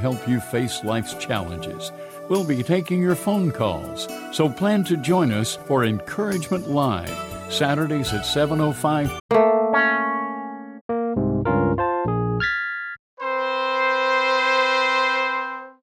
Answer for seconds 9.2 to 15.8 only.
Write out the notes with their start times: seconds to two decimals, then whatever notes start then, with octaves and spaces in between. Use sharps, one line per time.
9.31 A3 A#3
9.73 C#4
10.89 A#3
11.16 C2 G#2 C3
11.45 C#2 G2 C#4 F4 A#4
11.78 F4 C5 A5
12.05 A#1 G#4
12.40 F6 G#6 A6 B6
13.20 C4 B4 C5